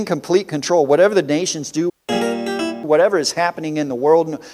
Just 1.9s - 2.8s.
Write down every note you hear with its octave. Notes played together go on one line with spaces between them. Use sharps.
A#2 G3 G#4
A#4
G4
E4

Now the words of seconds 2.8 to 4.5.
whatever is happening in the world,